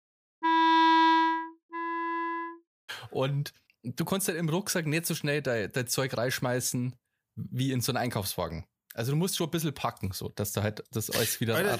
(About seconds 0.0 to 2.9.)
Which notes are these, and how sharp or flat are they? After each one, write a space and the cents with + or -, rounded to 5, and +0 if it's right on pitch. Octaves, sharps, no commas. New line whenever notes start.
E4 -20
E4 +25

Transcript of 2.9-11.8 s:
Und du kannst halt im Rucksack nicht so schnell dein, dein Zeug reinschmeißen, wie in so einen Einkaufswagen. Also du musst schon ein bisschen packen, so, dass da halt das alles wieder Alter,